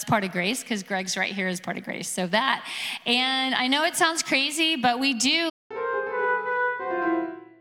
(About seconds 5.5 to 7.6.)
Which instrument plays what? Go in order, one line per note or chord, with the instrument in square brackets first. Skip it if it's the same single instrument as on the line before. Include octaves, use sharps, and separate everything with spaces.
[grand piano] A4
[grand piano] A#4 [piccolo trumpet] C5
[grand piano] G#4
[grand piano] A4 [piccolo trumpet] B4
[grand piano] G#4
[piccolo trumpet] B4
[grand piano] F#4 [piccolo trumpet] C5
[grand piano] F4
E4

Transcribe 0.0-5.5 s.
part of grace because Greg's right here as part of grace. So, that. And I know it sounds crazy, but we do